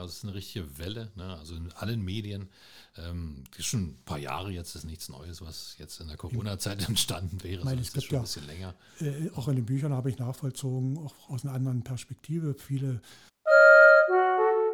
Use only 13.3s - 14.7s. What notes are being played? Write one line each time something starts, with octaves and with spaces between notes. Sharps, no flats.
C#5 D#5 F6
F#4
A4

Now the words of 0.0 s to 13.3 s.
Also es ist eine richtige Welle, ne? also in allen Medien. Ähm, ist schon ein paar Jahre jetzt, ist nichts Neues, was jetzt in der Corona-Zeit entstanden wäre. Ich meine, sondern es gibt schon ja- ein bisschen länger. Äh, auch in den Büchern habe ich nachvollzogen, auch aus einer anderen Perspektive, viele,